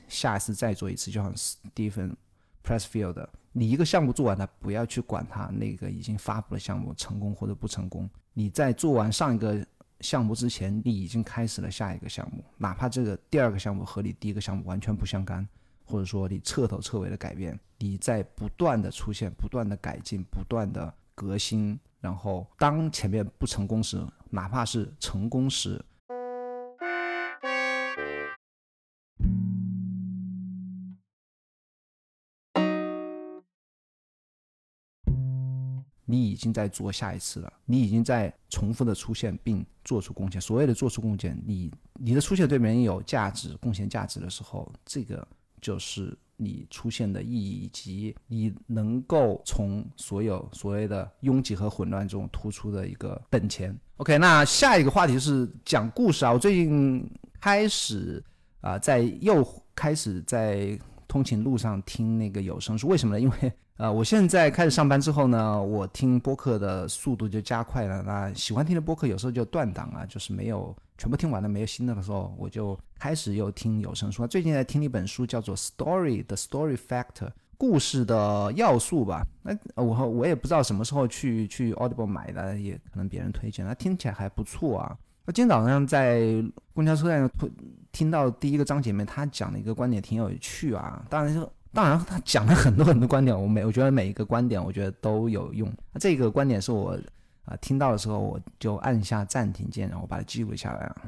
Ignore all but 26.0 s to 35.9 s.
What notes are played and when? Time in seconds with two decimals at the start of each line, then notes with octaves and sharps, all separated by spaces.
26.10 B3
26.81 C4 D4 F4 F#5
27.44 C4 G4 C#5
27.97 D2 C4 G4
29.20 A2 F#3
32.56 F#3 D#4
35.07 C3